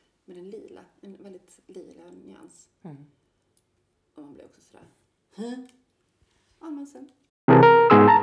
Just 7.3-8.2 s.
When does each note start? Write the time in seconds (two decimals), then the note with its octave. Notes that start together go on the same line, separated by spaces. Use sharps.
7.48 C3 E3 G#4 A#4 A5
7.63 A#4
7.90 G#2 B3 G#4 C6 E6
8.08 A5 A#5